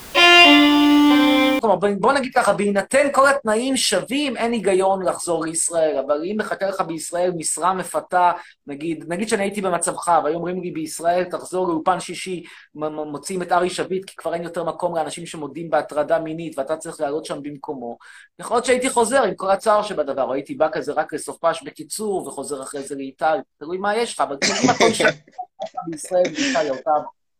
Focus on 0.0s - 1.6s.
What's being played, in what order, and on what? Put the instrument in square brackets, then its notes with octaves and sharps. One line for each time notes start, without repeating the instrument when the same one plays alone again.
[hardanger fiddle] F4
D4
C4